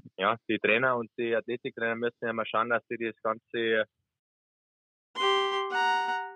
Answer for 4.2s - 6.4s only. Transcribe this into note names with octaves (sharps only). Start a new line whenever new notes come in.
G4 C6
F#5 A#5